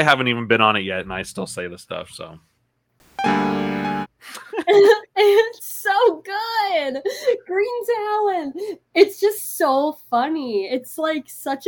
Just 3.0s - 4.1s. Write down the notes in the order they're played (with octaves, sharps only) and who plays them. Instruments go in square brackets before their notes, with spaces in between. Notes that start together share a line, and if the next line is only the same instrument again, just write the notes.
[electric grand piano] G5
D2 D3 G3 A#3 G#5
G#5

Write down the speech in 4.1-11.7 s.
it's so good. Green Talon. It's just so funny. It's like such